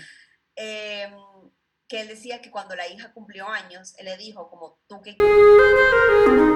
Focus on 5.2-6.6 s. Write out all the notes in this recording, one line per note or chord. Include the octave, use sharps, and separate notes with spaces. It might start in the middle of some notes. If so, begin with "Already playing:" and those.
Already playing: G#4
C5
C5
A#4
G#4
C4
D#4